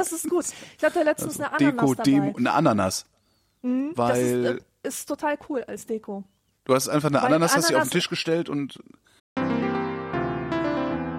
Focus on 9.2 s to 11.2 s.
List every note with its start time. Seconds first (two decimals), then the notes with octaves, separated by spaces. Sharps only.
9.37 G2 E3 C4
9.50 A#3
9.62 G4
9.75 G4
10.13 D2 C3 E3 F4
10.52 E4
10.64 D4
10.77 C4
10.90 E2 E3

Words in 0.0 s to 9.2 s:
das ist gut. Ich hatte letztens eine Ananas Deko, dabei. Demo, eine Ananas. das Weil ist, äh, ist total cool als Deko. Du hast einfach eine weil Ananas, hast sie auf den Ananas- Tisch gestellt und